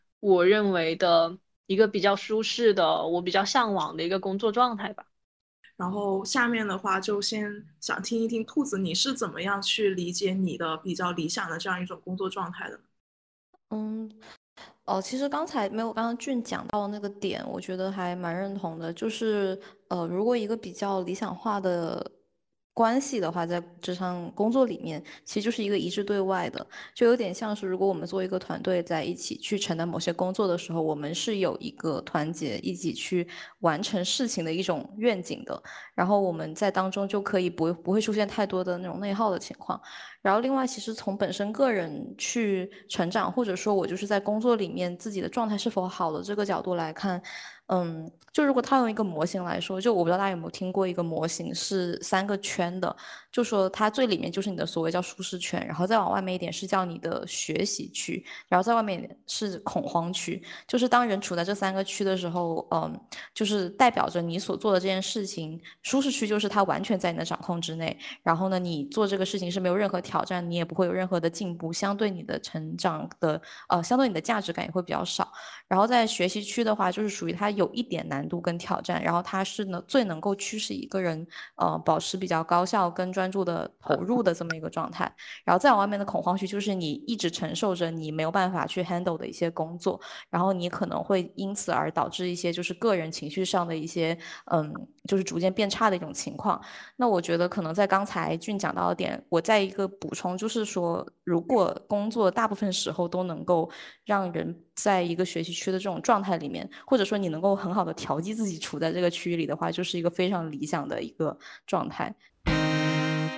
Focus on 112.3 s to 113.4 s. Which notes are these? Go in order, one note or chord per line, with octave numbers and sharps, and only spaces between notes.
D3 D#3 C4 D#4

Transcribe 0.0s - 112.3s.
我认为的一个比较舒适的、我比较向往的一个工作状态吧。然后下面的话就先想听一听兔子，你是怎么样去理解你的比较理想的这样一种工作状态的？嗯。哦，其实刚才没有刚刚俊讲到那个点，我觉得还蛮认同的，就是呃，如果一个比较理想化的。关系的话，在职场工作里面，其实就是一个一致对外的，就有点像是如果我们做一个团队在一起去承担某些工作的时候，我们是有一个团结一起去完成事情的一种愿景的，然后我们在当中就可以不不会出现太多的那种内耗的情况。然后另外，其实从本身个人去成长，或者说我就是在工作里面自己的状态是否好的这个角度来看。嗯，就如果套用一个模型来说，就我不知道大家有没有听过一个模型是三个圈的，就说它最里面就是你的所谓叫舒适圈，然后再往外面一点是叫你的学习区，然后在外面是恐慌区。就是当人处在这三个区的时候，嗯，就是代表着你所做的这件事情，舒适区就是它完全在你的掌控之内，然后呢，你做这个事情是没有任何挑战，你也不会有任何的进步，相对你的成长的呃，相对你的价值感也会比较少。然后在学习区的话，就是属于它。有一点难度跟挑战，然后它是呢最能够驱使一个人 呃保持比较高效跟专注的投入的这么一个状态，然后再往外面的恐慌区就是你一直承受着你没有办法去 handle 的一些工作，然后你可能会因此而导致一些就是个人情绪上的一些嗯就是逐渐变差的一种情况。那我觉得可能在刚才俊讲到的点，我再一个补充就是说，如果工作大部分时候都能够让人在一个学习区的这种状态里面，或者说你能够很好的调剂自己处在这个区域里的话，就是一个非常理想的一个状态，